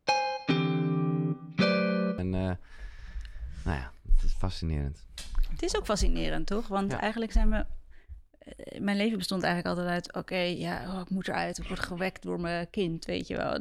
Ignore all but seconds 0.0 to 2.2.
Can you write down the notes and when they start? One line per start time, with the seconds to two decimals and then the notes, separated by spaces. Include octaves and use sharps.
0.09 C5 G#5
0.49 D3 E3 C4 G4
1.59 F#3 A3 G4 B4 C5 D5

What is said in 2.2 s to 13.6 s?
En eh, nou ja, het is fascinerend. Het is ook fascinerend, toch? Want Ja. eigenlijk zijn we mijn leven bestond eigenlijk altijd uit... oké, ja, oh, ik moet eruit. Ik word gewekt door mijn kind, weet je wel.